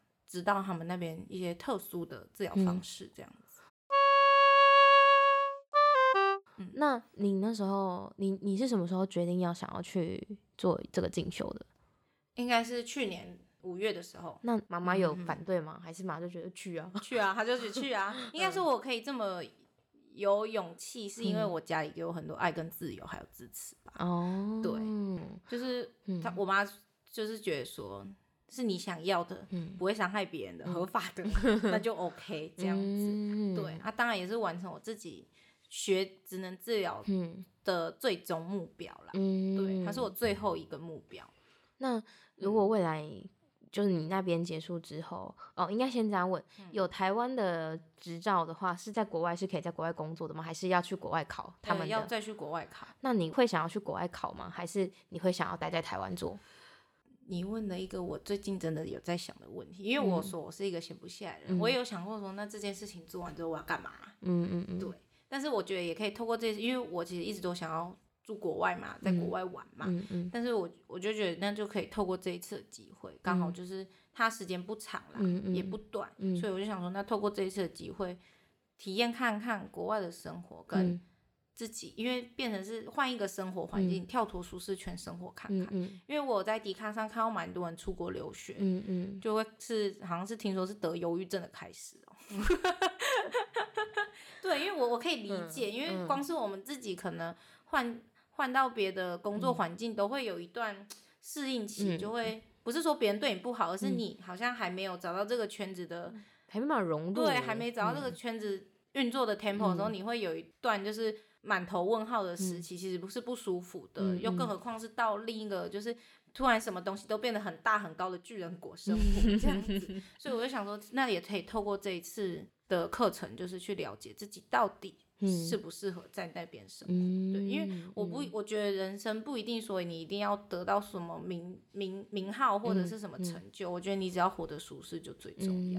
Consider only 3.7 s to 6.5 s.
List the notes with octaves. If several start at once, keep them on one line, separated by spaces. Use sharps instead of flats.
C#5
D5
C5
G4